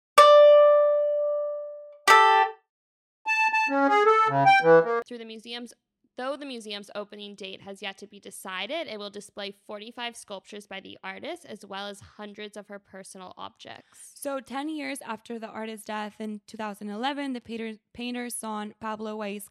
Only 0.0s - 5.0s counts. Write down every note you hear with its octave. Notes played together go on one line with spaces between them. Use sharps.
D5
G4 A4
A5
A5
C#4
G#4
A4
C#3
G5
E3
A#3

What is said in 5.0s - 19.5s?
Through the museum's Though the museum's opening date has yet to be decided, it will display 45 sculptures by the artist as well as hundreds of her personal objects. So 10 years after the artist's death in 2011, the painter, painter's son, Pablo Weisz